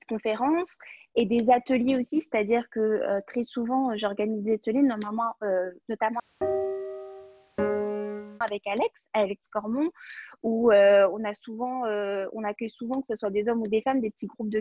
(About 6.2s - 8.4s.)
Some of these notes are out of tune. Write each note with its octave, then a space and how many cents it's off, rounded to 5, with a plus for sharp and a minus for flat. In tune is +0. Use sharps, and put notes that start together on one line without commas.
G4 -25 D#5 +0
G#3 +0 C#5 +10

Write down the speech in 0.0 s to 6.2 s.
conférences et des ateliers aussi, c'est-à-dire que euh, très souvent, j'organise des ateliers, notamment, euh, notamment